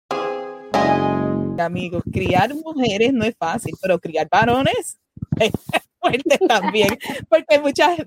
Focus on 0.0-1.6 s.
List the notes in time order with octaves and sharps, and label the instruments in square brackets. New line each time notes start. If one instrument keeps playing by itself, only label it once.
[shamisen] E3 C4 [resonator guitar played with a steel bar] G#4
[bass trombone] F#1 [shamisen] D3 E4 F#4 [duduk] G#3 [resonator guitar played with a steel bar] D#5 G#5